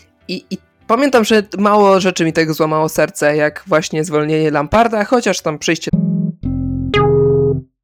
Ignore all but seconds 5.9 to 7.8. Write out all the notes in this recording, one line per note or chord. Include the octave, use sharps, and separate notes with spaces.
E3 F#3 G#3
F1 C4
F1 C3 D#3 G#4